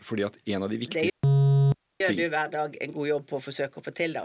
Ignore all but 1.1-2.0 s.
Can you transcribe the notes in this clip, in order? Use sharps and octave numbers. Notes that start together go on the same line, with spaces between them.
C#3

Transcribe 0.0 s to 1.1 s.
fordi at en av de viktige ting...